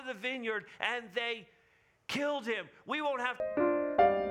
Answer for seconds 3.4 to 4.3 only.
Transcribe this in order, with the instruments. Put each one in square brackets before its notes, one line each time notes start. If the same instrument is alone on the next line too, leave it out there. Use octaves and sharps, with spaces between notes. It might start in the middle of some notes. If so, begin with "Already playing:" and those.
Already playing: [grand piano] C5 D#5
[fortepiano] D4 F4
[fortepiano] G3 [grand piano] D5 F5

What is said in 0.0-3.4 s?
of the vineyard and they killed him. We won't have